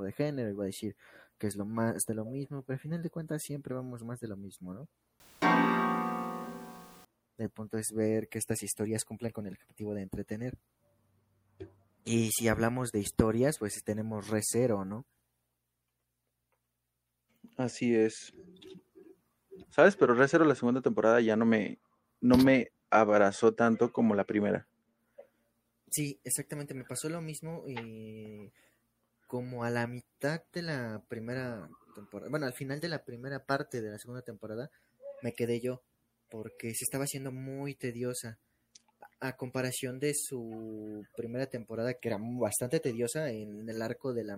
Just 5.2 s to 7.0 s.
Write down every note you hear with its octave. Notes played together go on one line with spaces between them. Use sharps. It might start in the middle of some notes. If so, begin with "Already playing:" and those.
F3 G3 A#3 B3 C#4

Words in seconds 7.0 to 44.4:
El punto es ver que estas historias cumplen con el objetivo de entretener. Y si hablamos de historias, pues tenemos Recero, ¿no? Así es. ¿Sabes? Pero Recero la segunda temporada ya no me, no me abrazó tanto como la primera. Sí, exactamente, me pasó lo mismo y como a la mitad de la primera temporada, bueno, al final de la primera parte de la segunda temporada, me quedé yo, porque se estaba haciendo muy tediosa. A comparación de su primera temporada, que era bastante tediosa en el arco de la